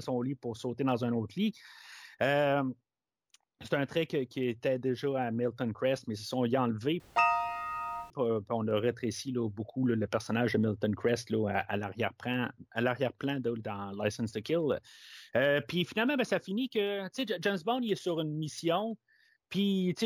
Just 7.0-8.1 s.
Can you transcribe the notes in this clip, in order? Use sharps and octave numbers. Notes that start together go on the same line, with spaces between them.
F5 A#5 D#6 E7